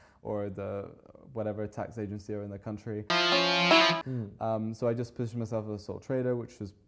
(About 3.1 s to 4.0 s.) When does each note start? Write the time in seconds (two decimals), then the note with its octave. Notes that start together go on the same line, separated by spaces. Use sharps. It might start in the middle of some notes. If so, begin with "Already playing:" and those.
Already playing: F3 E4
3.32 C#4
3.71 F#3 E4
3.80 F3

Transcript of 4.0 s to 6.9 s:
Mm. Um, so I just positioned myself as a sole trader, which was